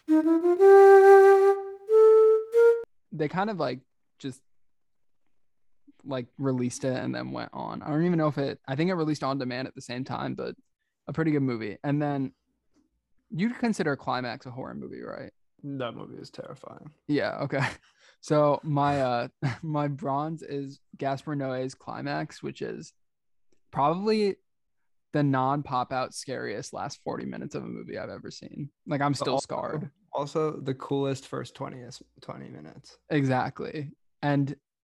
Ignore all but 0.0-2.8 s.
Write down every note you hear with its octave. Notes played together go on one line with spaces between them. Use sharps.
D#4
E4
F4
G4
A4
A#4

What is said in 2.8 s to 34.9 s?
They kind of like just like released it and then went on. I don't even know if it I think it released on demand at the same time, but a pretty good movie. And then you'd consider Climax a horror movie, right? That movie is terrifying. Yeah, okay. So my uh my bronze is Gaspar Noé's Climax, which is probably the non-pop out scariest last 40 minutes of a movie I've ever seen. Like I'm still Also- scarred. Also, the coolest first 20, 20 minutes. Exactly. And